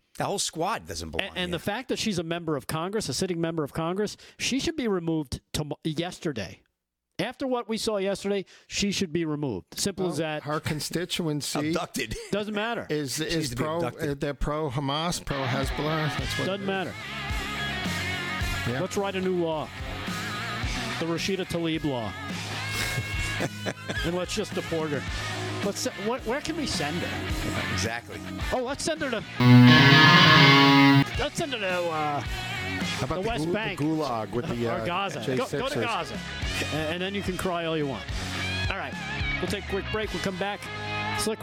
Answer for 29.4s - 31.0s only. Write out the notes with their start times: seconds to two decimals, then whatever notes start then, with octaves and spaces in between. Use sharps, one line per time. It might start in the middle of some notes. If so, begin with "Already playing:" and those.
Already playing: B2
29.68 D#3
29.77 C#3
29.92 D#3
30.06 F3
30.16 F#3
30.26 D#3
30.36 C#3